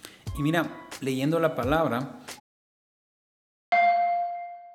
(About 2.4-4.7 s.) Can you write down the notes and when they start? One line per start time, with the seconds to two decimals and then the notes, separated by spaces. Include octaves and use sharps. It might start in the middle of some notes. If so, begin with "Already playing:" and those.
3.72 F5